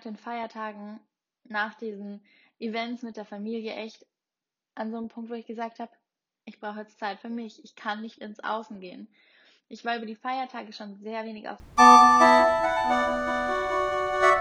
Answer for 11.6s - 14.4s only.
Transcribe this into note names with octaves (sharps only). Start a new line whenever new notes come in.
B3 A5 D6
B3
E4 E5 A5
E4
E4 F#5
A5
B3
D5 F#5
B3
E4
F#4
F#4
F#4
F#4
E5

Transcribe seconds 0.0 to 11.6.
den Feiertagen, nach diesen Events mit der Familie echt an so einem Punkt, wo ich gesagt habe, ich brauche jetzt Zeit für mich. Ich kann nicht ins Außen gehen. Ich war über die Feiertage schon sehr wenig auf